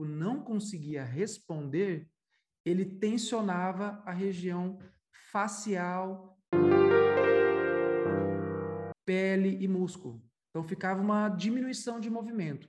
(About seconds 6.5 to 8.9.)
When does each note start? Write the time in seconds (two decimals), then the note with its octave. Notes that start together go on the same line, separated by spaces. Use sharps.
6.53 G2 D3 F3 F4
6.71 G4
6.91 A#4
7.10 A#4
7.17 C5
7.24 A#4
8.05 G2 E3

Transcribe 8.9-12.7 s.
pele e músculo. Então ficava uma diminuição de movimento,